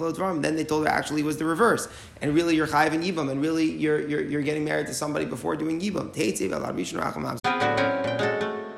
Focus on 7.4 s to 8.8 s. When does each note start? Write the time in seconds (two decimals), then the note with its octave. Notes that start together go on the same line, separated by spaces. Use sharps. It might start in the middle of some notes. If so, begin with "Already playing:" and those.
7.44 B3 C4 F4 A#4 B4
7.60 A2 D3 F#3 B3 E4 F#4
7.77 F#3 C4 C#4 E4 A#4 C#5
8.04 A#2 G5
8.19 G#3 F#4 A4
8.41 A3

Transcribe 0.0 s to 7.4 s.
Then they told her actually it was the reverse, and really you're chayiv in yibam, and really you're, you're, you're getting married to somebody before doing yibam.